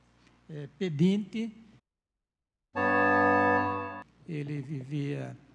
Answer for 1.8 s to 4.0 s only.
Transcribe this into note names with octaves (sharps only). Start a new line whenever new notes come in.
G2 B3 C#5 A5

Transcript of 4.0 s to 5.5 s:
ele vivia